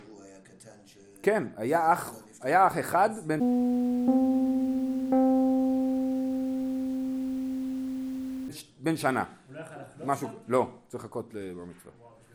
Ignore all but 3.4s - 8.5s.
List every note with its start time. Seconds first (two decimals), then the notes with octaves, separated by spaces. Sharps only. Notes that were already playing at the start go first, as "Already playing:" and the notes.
Already playing: B3
4.08 C4
5.12 C4